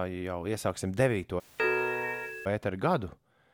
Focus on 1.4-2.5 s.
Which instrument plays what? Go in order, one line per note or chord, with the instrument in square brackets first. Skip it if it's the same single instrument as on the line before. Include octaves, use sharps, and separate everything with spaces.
[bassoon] B2 [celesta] F#4 A4 [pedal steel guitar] A#4 [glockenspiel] G#6 E7